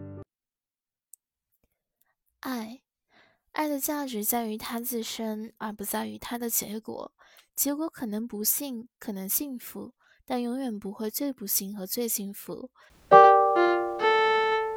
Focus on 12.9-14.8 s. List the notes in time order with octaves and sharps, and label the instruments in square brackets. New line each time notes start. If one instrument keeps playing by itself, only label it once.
[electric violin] G4 [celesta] A#4 D5 G5 D6
[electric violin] F4
A4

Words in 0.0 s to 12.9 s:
爱，爱的价值在于它自身，而不在于它的结果。结果可能不幸，可能幸福。但永远不会最不幸和最幸福，